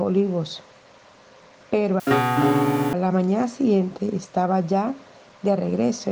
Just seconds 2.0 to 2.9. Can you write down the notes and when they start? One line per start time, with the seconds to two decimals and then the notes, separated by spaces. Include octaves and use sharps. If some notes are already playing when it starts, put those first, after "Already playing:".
2.07 C#3
2.11 B2
2.37 D3
2.41 C#3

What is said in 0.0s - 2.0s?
olivos, pero